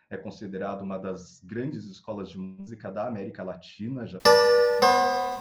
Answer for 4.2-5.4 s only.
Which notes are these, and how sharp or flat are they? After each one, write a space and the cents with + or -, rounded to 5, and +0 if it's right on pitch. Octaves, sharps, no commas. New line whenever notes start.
B4 -40 D5 +5 A5 -10
B3 +5 C5 +35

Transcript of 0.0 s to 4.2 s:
É considerado uma das grandes escolas de música da América Latina, já